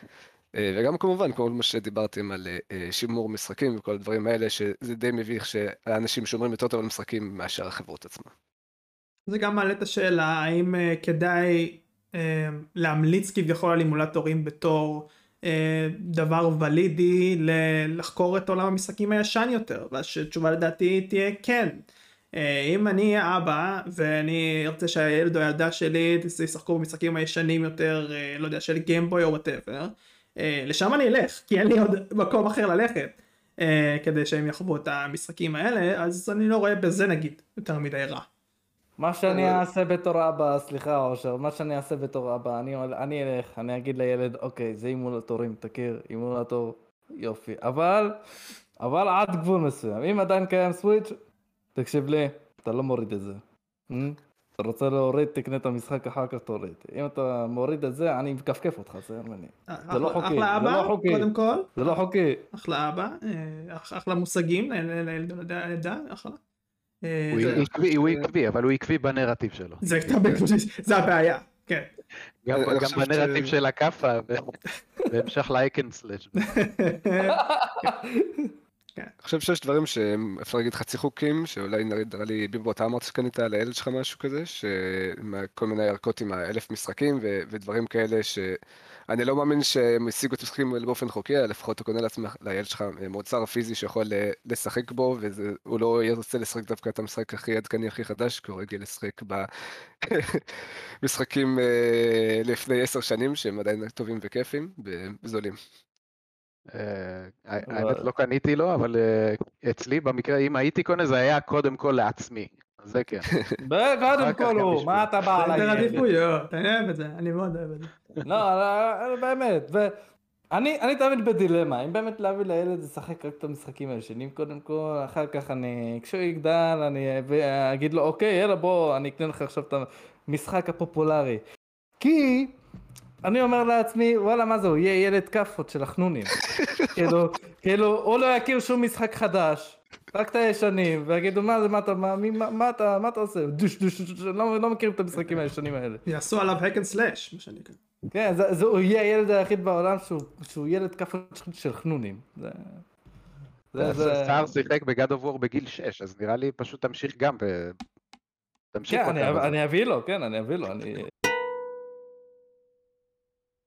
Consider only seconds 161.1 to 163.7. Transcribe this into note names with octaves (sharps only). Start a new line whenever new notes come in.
B4 A#5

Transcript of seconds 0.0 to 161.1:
אה, וגם כמובן כל מה שדיברתם על אה, אה, שימור משחקים וכל הדברים האלה שזה די מביך שהאנשים שומרים יותר טוב על משחקים מאשר החברות עצמן. זה גם מעלה את השאלה האם כדאי להמליץ כביכול על אימולטורים בתור דבר ולידי לחקור את עולם המשחקים הישן יותר והתשובה לדעתי תהיה כן. אם אני אבא ואני ארצה שהילד או הילדה שלי ישחקו במשחקים הישנים יותר לא יודע של Game Boy או whatever לשם אני אלך כי אין לי עוד מקום אחר ללכת אה, כדי שהם יחוו את המשחקים האלה אז אני לא רואה בזה נגיד יותר מדי רע. מה שאני אעשה בתור אבא, סליחה אושר, מה שאני אעשה בתור אבא, אני, אני אלך, אני אגיד לילד, אוקיי, זה אימולטורים, תכיר, אימולטור, יופי, אבל, אבל עד גבול מסוים, אם עדיין קיים סוויץ', תקשיב לי, אתה לא מוריד את זה. אתה רוצה להוריד, תקנה את המשחק אחר כך תוריד. אם אתה מוריד את זה, אני מכפכף אותך, זה ממני. זה לא חוקי, אחלה לא אבא, חוקי. קודם כל, זה לא חוקי. אחלה אבא, אה, אח- אחלה מושגים ל- ל- לילד או לילדה, אחלה. אה, הוא עקבי, אבל הוא עקבי בנרטיב שלו. זה הבעיה, כן. גם בנרטיב של הכאפה, בהמשך לאייקן סלאש. אני חושב שיש דברים שהם אפשר להגיד חצי חוקים, שאולי נראה לי ביבו אתה אמרת שקנית לילד שלך משהו כזה, שכל מיני ערכות עם האלף משחקים ו- ודברים כאלה שאני לא מאמין שהם השיגו את המשחקים האלה באופן חוקי, אלא לפחות אתה קונה לעצמך, לילד שלך מוצר פיזי שיכול אה, לשחק בו, והוא לא ירצה לשחק דווקא את המשחק הכי עדכני הכי חדש, כי הוא רגיל לשחק במשחקים אה, לפני עשר שנים שהם עדיין טובים וכיפים וזולים. אה, האמת לא קניתי לו, אבל אה, אצלי במקרה, אם הייתי קונה, זה היה קודם כל לעצמי. זה כן. קודם כל הוא, מה אתה בא סדר עליי? עדיפויות, אני אוהב את זה, אני מאוד אוהב את זה. לא, לא, באמת, ו... אני, אני תמיד בדילמה, אם באמת להביא לילד לשחק רק את המשחקים הישנים קודם כל, אחר כך אני, כשהוא יגדל, אני אגיד לו, אוקיי, יאללה בוא, אני אקנה לך עכשיו את המשחק הפופולרי. כי אני אומר לעצמי, וואלה, מה זה, הוא יהיה ילד כאפות של החנונים. כאילו, כאילו, הוא לא יכיר שום משחק חדש, רק את הישנים, ויגידו, מה זה, מה אתה, מה, מי, מה, מה אתה, מה אתה עושה? דוש, דוש, דוש, לא, לא מכירים את המשחקים הישנים האלה. יעשו עליו hack and slash, מה שנקרא. כן, זה, זה, הוא יהיה הילד היחיד בעולם שהוא, שהוא ילד כאפות של חנונים. זה... סער שיחק בגד אוף וור בגיל 6, אז נראה לי פשוט תמשיך גם ב... תמשיך כן, אני. אני אביא לו, כן, אני אביא לו, אני,